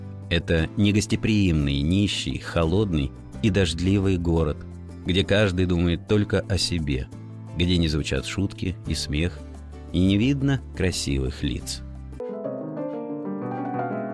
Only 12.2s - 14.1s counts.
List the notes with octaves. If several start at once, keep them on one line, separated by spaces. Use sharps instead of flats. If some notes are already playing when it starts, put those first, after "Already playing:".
Already playing: B3 A4 B4
G#3 E5
C3 C#5 D#5
D#3
D4 C5 D5
A#3
D3
G3
B2
G5
C#4
F#5
B2
F5
G#3 E5